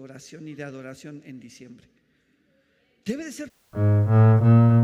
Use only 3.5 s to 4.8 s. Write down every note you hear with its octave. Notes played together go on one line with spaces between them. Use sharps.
G#2
A2
A#2